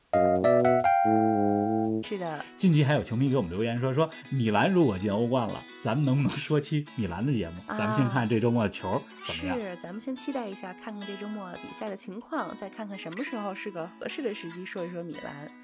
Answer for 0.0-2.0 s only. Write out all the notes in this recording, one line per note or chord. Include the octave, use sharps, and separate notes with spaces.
F#2 D#5 F5
B2 D5 E5
E5 F#5
F5 G5
A2
G#2
A2